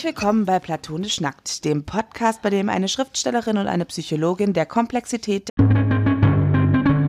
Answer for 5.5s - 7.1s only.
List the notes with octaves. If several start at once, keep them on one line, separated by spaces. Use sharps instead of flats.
G#2 C#4
C4
C#4
C4
C#4
G2 D3 C#4
C4
C4
C#4
D3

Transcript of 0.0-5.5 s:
willkommen bei Platonisch Nackt, dem Podcast, bei dem eine Schriftstellerin und eine Psychologin der Komplexität